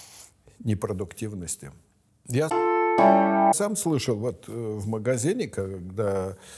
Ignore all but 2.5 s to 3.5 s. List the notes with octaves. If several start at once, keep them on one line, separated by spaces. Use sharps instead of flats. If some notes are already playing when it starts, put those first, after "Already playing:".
F4 A4
G3 C#4 E4